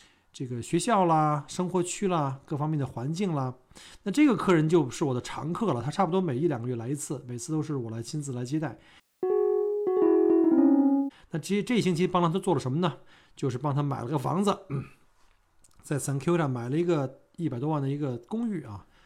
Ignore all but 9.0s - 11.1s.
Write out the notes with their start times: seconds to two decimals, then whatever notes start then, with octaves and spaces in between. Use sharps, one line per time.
9.23 F#4
9.30 G#4
9.87 F#4
9.97 G#4
10.02 E4
10.06 F#4
10.15 E4
10.30 E4
10.44 D#4
10.51 C4
10.58 C#4